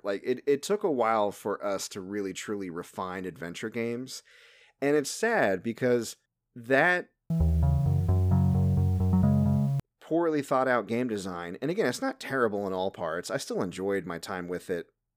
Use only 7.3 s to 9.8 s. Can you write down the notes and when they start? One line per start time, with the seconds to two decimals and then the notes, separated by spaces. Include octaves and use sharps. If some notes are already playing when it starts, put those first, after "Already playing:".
Already playing: E3
7.40 D#2
7.63 C#3
7.86 F#2
8.08 F#2
8.31 C#3 F#3
8.54 F#2
8.77 F#2
9.00 F#2
9.13 F#3
9.23 C#3 G#3
9.46 C#3